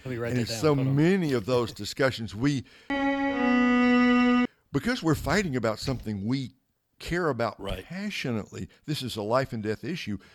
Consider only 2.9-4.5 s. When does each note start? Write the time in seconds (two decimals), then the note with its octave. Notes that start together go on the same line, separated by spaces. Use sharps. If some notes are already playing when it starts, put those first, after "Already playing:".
Already playing: C#4
3.33 B3